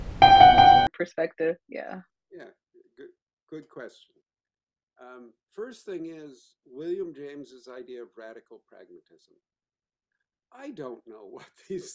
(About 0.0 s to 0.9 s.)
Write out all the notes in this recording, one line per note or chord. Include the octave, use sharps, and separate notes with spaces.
G5
F#5
G5